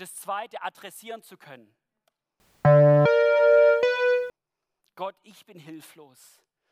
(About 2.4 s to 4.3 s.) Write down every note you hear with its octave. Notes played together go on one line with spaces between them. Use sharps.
D3 D5
A#4
B4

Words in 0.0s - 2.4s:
das Zweite, adressieren zu können.